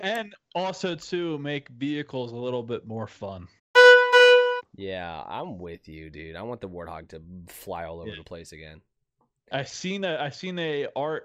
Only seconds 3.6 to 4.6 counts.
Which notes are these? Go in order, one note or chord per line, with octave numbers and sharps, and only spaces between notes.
B4
B4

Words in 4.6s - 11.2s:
Yeah, I'm with you, dude. I want the Warthog to fly all over Yeah. the place again. I seen a I seen a art.